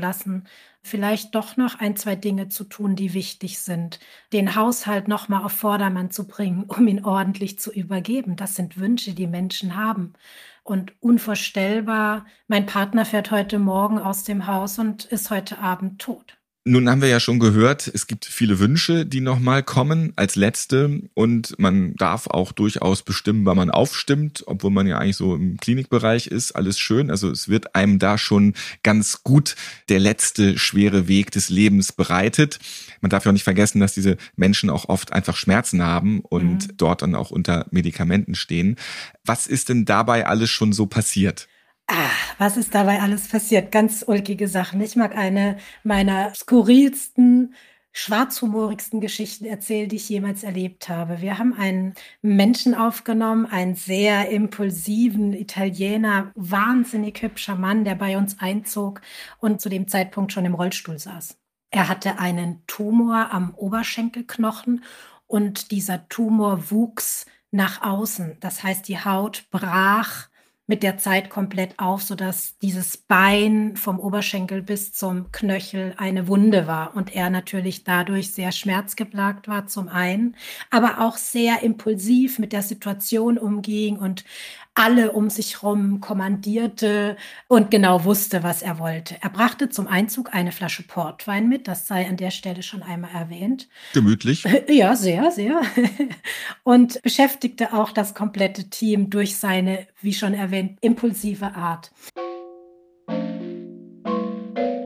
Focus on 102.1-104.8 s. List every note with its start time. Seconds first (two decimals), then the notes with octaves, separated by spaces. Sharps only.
102.16 F4 C5 F#5 C#6
103.08 F3 A3 C#4 D4 C5 D#5
103.40 F4
104.05 G3 A3 E4 B4 C6 C#6
104.56 B3 A#4 B4 C#5 D5 F5